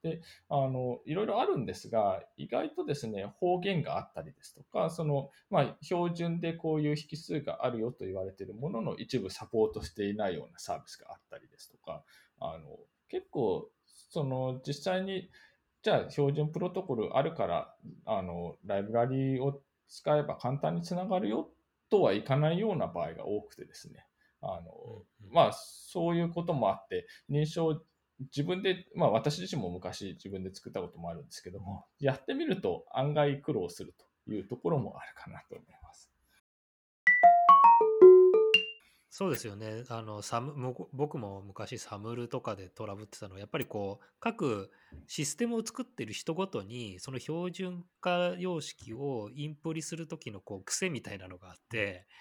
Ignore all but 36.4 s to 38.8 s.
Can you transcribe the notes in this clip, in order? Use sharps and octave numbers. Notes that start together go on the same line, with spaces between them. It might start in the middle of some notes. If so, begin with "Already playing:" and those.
B6
F5
C#6
A#5
A4
F#4
A4
F7